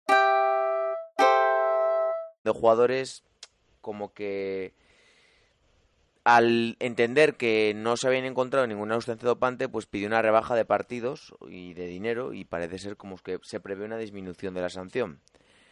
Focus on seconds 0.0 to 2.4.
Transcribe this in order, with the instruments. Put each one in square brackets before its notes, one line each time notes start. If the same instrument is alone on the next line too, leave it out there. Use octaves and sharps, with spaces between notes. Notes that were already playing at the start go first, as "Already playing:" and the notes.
[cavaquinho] G4 G5 [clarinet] E5
[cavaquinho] G4 A4 C5 [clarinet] E5